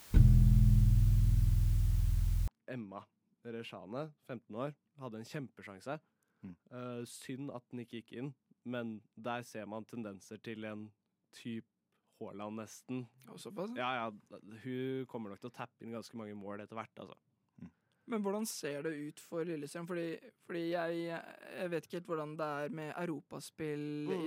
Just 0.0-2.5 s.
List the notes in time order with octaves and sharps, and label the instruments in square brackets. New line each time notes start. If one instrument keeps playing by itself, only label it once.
[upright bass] E1 G#2